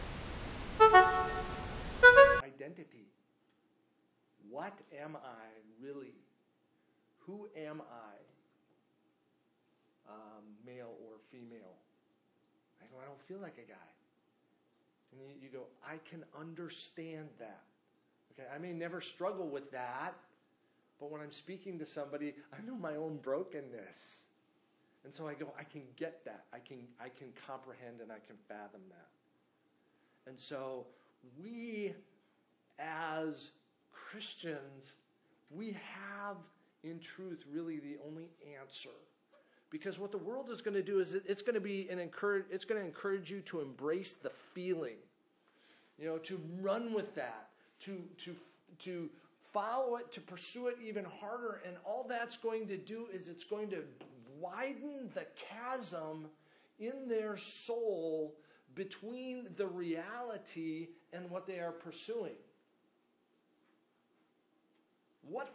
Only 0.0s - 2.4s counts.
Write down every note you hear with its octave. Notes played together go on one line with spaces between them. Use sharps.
A4
F#4
B4
C#5